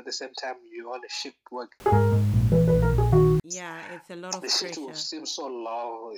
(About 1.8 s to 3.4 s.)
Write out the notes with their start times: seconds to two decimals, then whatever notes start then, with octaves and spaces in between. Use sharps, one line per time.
1.86 G#4
1.92 G#2 A#4
2.13 G#2
2.33 A#1
2.52 E3 B4
2.68 B4
2.72 A#1
2.82 A#4
2.93 A#1
2.98 G#4
3.12 D#3 F#4